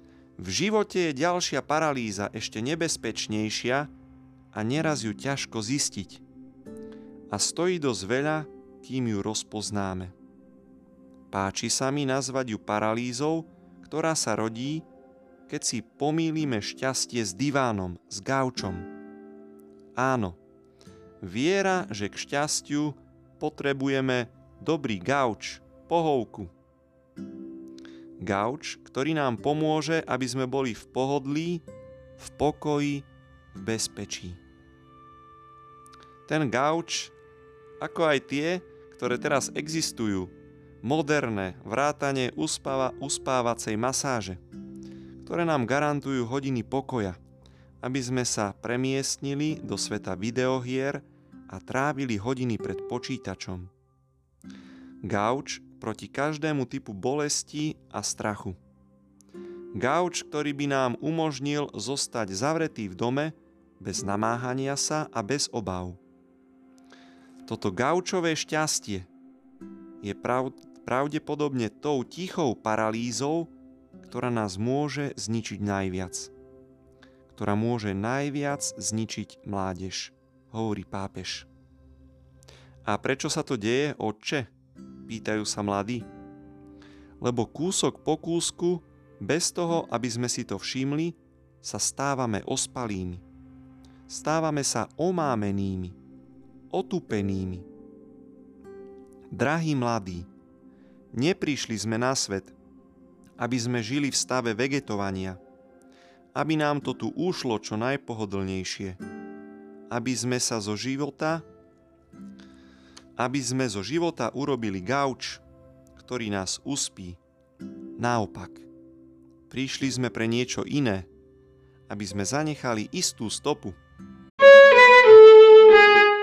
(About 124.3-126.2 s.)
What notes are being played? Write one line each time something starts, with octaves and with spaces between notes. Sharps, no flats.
C#5
B4
A4
G#4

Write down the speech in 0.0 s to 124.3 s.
V živote je ďalšia paralýza ešte nebezpečnejšia a neraz ju ťažko zistiť. A stojí dosť veľa, kým ju rozpoznáme. Páči sa mi nazvať ju paralýzou, ktorá sa rodí, keď si pomýlime šťastie s divánom, s gaučom. Áno, viera, že k šťastiu potrebujeme dobrý gauč, pohovku. Gauč, ktorý nám pomôže, aby sme boli v pohodlí, v pokoji, v bezpečí. Ten gauč, ako aj tie, ktoré teraz existujú, moderné vrátanie uspáva, uspávacej masáže, ktoré nám garantujú hodiny pokoja, aby sme sa premiestnili do sveta videohier a trávili hodiny pred počítačom. Gauč proti každému typu bolesti a strachu. Gauč, ktorý by nám umožnil zostať zavretý v dome bez namáhania sa a bez obav. Toto gaučové šťastie je pravdepodobne tou tichou paralýzou, ktorá nás môže zničiť najviac. Ktorá môže najviac zničiť mládež, hovorí pápež. A prečo sa to deje, otče? Pýtajú sa mladí. Lebo kúsok po kúsku, bez toho, aby sme si to všimli, sa stávame ospalými. Stávame sa omámenými, otupenými. Drahí mladí, neprišli sme na svet, aby sme žili v stave vegetovania, aby nám to tu ušlo čo najpohodlnejšie, aby sme sa zo života aby sme zo života urobili gauč, ktorý nás uspí. Naopak, prišli sme pre niečo iné, aby sme zanechali istú stopu.